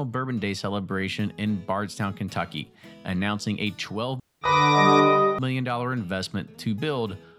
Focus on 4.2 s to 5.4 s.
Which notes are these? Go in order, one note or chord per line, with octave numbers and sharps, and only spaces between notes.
D3 B4 D6 D#6 A#6
G3 D#5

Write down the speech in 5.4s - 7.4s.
million investment to build